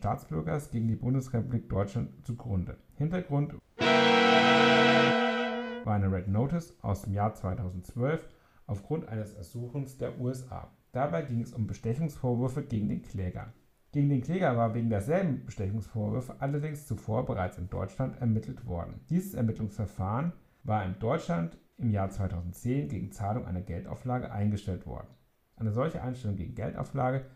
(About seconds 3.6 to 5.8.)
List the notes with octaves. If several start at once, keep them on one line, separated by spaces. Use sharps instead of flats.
A#3 E4 A#4 B4 E5 F#5 G5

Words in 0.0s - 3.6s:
Staatsbürgers gegen die Bundesrepublik Deutschland zugrunde. Hintergrund